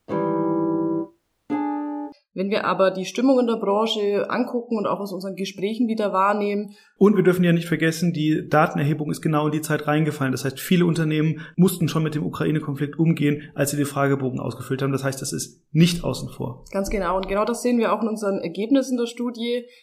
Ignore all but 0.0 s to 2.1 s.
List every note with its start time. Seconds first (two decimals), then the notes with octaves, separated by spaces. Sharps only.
0.08 G#2 D#3 E3 G3
1.50 D4 G#4 G#5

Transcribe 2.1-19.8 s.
Wenn wir aber die Stimmung in der Branche angucken und auch aus unseren Gesprächen wieder wahrnehmen. Und wir dürfen ja nicht vergessen, die Datenerhebung ist genau in die Zeit reingefallen. Das heißt, viele Unternehmen mussten schon mit dem Ukraine-Konflikt umgehen, als sie den Fragebogen ausgefüllt haben. Das heißt, das ist nicht außen vor. Ganz genau. Und genau das sehen wir auch in unseren Ergebnissen der Studie.